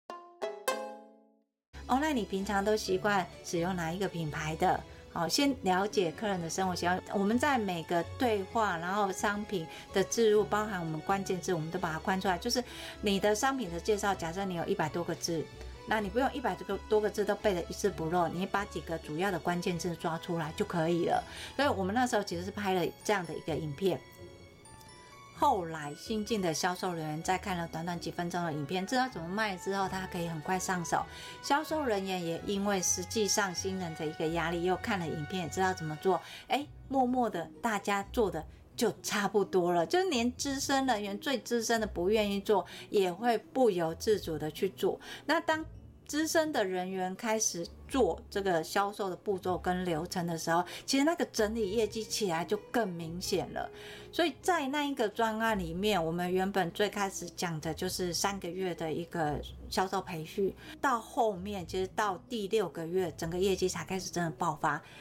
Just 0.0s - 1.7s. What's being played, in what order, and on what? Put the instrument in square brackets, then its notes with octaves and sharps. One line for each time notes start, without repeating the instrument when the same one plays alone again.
[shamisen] F4
G3 G#4 E5
[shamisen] A3 C#4 G#4 [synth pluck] C5